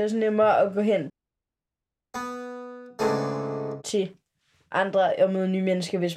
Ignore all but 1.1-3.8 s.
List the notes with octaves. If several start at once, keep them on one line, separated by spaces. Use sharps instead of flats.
B3
C#2 G#2 D3 E3 A3